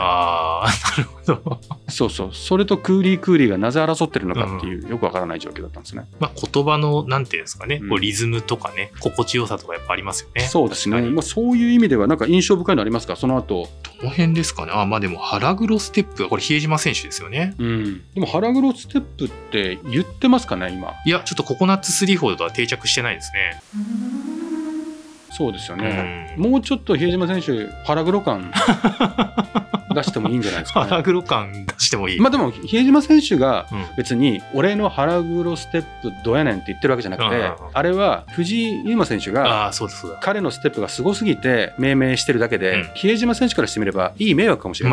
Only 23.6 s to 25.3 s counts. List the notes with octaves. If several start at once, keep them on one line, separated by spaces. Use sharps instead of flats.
G#3
A#3
B3
C#4
D#4
E4
D#4
D#4